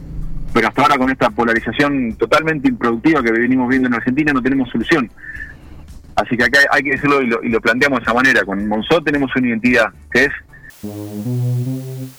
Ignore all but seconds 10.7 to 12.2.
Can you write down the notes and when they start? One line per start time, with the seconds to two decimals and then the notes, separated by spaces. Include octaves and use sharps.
10.83 G#2
11.25 B2
11.66 C3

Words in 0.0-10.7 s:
pero hasta ahora con esta polarización totalmente improductiva que venimos viendo en Argentina no tenemos solución. Así que acá hay que decirlo y lo, y lo planteamos de esa manera. Con Monzó tenemos una identidad que es